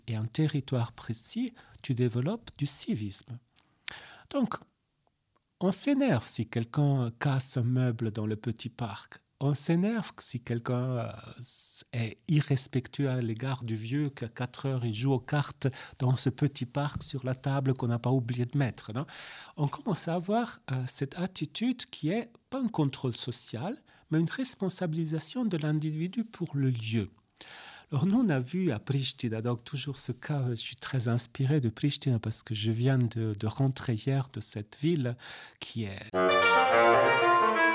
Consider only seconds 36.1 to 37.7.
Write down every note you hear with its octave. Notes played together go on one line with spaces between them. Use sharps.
F#2
D5
A#4
C4
A#2
C3
A#4
F4
A3
E4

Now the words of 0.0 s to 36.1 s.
et un territoire précis, tu développes du civisme. Donc, on s'énerve si quelqu'un casse un meuble dans le petit parc on s'énerve si quelqu'un euh, est irrespectueux à l'égard du vieux qu'à 4 heures il joue aux cartes dans ce petit parc sur la table qu'on n'a pas oublié de mettre. On commence à avoir euh, cette attitude qui est pas un contrôle social, mais une responsabilisation de l'individu pour le lieu. Alors nous, on a vu à Pristina, donc toujours ce cas, je suis très inspiré de Pristina parce que je viens de, rentrer hier de cette ville qui est,